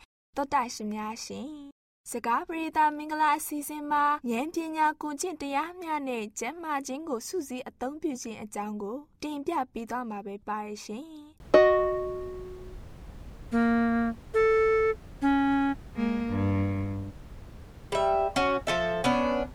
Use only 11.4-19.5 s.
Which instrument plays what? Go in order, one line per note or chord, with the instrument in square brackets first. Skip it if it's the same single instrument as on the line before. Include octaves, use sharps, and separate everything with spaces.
[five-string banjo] F#4 D#5
[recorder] A#3
A4
C#4
[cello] G#3 A#3
G2
[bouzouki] G3 E5
C#4 F#4
F3 A4 E5
B3 C#4 D4